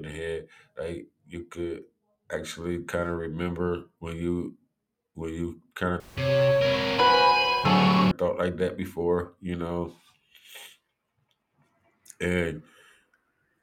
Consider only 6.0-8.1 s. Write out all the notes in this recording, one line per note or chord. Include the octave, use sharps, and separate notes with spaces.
C3 C#5
C4 A#4
F#3 B4 C5 G#5 B5
D2 G2 F#3 G#4 A4 C#6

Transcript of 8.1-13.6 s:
of thought like that before you know and